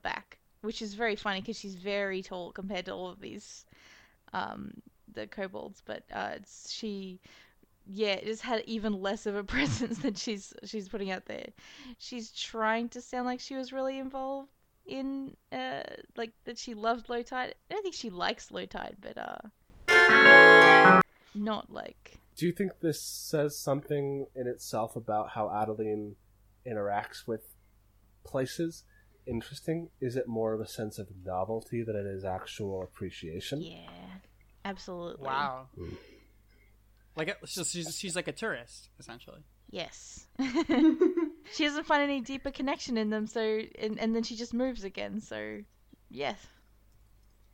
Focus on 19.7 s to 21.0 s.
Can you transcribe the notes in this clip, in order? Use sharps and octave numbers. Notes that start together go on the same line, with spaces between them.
F4 F#4 A4 C5
A3 C#4
E3 A3 C#5 C6
G4
F#3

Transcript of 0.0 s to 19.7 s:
back, which is very funny because she's very tall compared to all of these um the kobolds. But uh, she yeah, it just had even less of a presence than she's she's putting out there. She's trying to sound like she was really involved in uh like that she loved low tide. I don't think she likes low tide, but uh